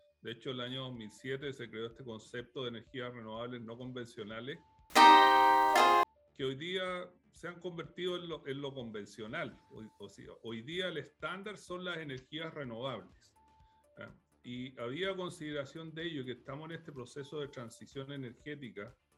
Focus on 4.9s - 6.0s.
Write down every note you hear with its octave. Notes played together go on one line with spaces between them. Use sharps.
D#4 G4 C5 D#5
F4 G#4 C5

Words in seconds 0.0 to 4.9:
De hecho, el año 2007 se creó este concepto de energías renovables no convencionales,